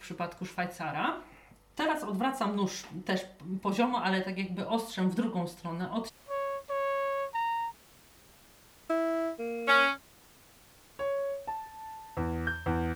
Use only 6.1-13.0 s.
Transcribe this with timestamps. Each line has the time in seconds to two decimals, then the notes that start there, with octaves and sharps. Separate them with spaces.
6.29 C#5
6.70 C#5
7.34 A#5
8.90 E4
9.39 A#3
9.68 C#4
10.99 C#5
11.47 A5
12.17 E2
12.47 G6
12.66 E2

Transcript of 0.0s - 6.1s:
w przypadku Szwajcara. Teraz odwracam nóż też poziomo, ale tak jakby ostrzem w drugą stronę od